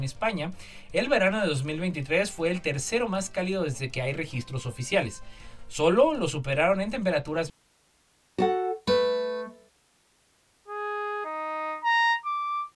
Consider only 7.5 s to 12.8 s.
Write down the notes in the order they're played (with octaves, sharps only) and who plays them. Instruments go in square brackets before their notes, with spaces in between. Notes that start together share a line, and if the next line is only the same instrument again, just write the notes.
[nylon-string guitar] F#4 A4 F#5
[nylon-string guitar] A3 [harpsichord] B4
[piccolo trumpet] G#4
D#4
A#5
D6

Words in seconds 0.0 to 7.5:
España. El verano de 2023 fue el tercero más cálido desde que hay registros oficiales. Solo lo superaron en temperaturas